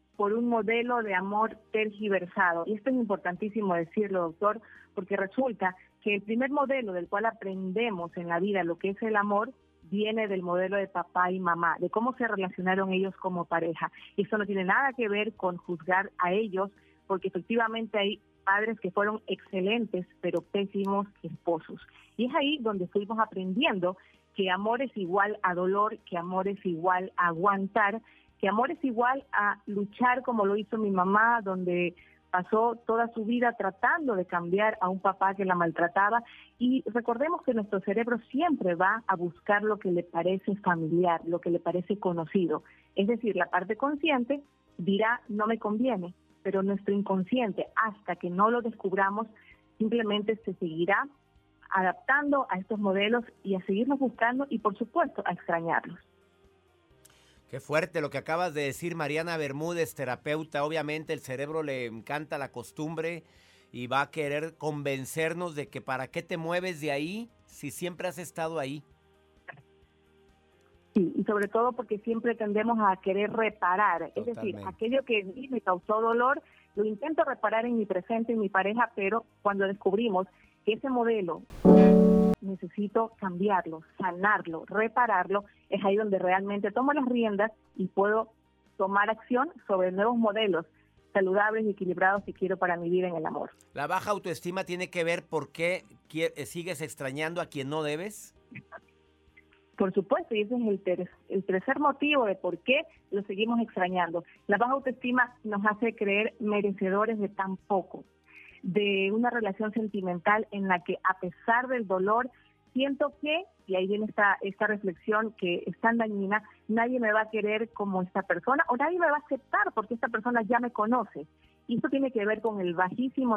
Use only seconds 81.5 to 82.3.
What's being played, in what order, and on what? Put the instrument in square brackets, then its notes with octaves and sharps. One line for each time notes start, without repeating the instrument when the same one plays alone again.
[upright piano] F#3 A3 D4